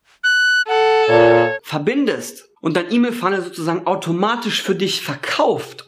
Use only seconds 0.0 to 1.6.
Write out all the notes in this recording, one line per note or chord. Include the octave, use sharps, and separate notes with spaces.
F#6
A4 F#5
A#2 C#5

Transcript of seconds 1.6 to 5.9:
verbindest und dein E-Mail-Funnel sozusagen automatisch für dich verkauft